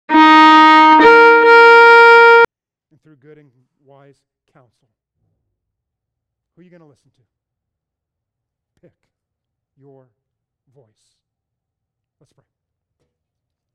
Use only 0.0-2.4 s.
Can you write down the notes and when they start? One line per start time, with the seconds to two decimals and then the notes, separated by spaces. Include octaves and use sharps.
0.11 D#4
1.01 A#4
1.46 A#4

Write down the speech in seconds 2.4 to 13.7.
and through good and wise counsel. Who are you going to listen to? Pick your voice. Let's pray.